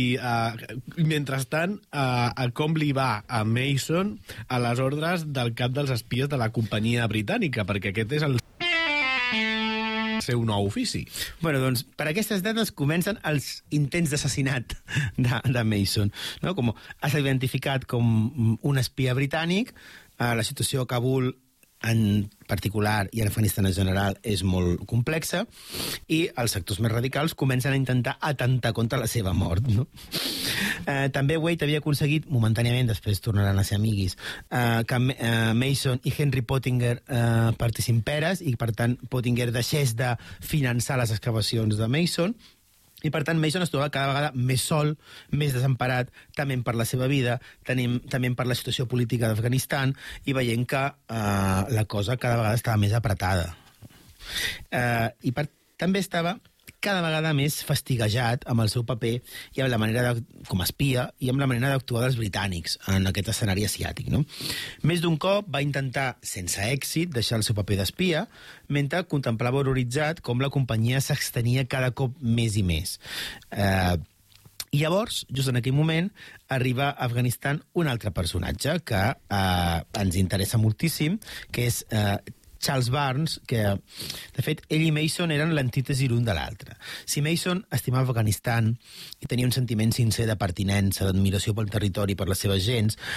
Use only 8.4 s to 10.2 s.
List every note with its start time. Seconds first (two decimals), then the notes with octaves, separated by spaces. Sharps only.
8.61 F4
8.73 E4
8.87 D4
9.02 C4
9.17 B3
9.33 A3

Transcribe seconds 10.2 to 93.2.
seu nou ofici. Bueno, doncs, per aquestes dates comencen els intents d'assassinat de, de Mason. No? Com s'ha identificat com un espia britànic, eh, la situació a Kabul en particular i en Afganistan en general és molt complexa i els sectors més radicals comencen a intentar atentar contra la seva mort. No? Eh, també Wade havia aconseguit, momentàniament, després tornaran a ser amiguis, eh, que eh, Mason i Henry Pottinger eh, partissin peres i, per tant, Pottinger deixés de finançar les excavacions de Mason i per tant Mason es troba cada vegada més sol, més desemparat, també per la seva vida, tenim, també per la situació política d'Afganistan i veient que eh, la cosa cada vegada estava més apretada. Eh, I per, també estava cada vegada més fastiguejat amb el seu paper i amb la manera de, com a espia i amb la manera d'actuar dels britànics en aquest escenari asiàtic. No? Més d'un cop va intentar, sense èxit, deixar el seu paper d'espia, mentre contemplava horroritzat com la companyia s'extenia cada cop més i més. Eh, i llavors, just en aquell moment, arriba a Afganistan un altre personatge que eh, ens interessa moltíssim, que és eh, Charles Barnes, que, de fet, ell i Mason eren l'antítesi l'un de l'altre. Si Mason estimava Afganistan i tenia un sentiment sincer de pertinença, d'admiració pel territori per les seves gens,